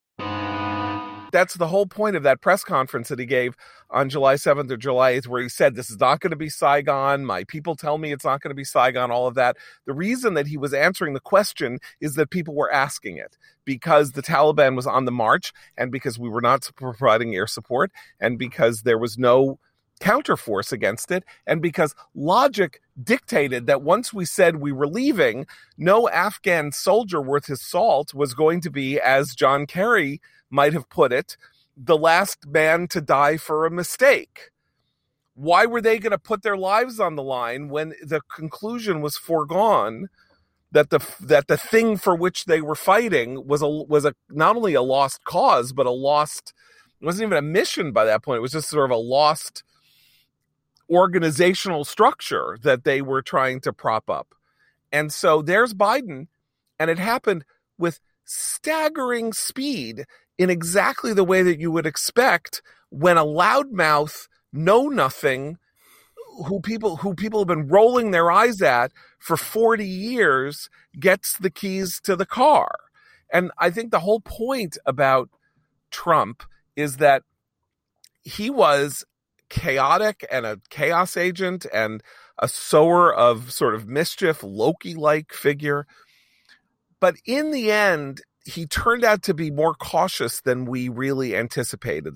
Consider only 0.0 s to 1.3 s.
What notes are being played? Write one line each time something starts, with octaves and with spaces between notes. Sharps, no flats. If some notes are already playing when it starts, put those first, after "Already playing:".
G2 B3 D#4 C5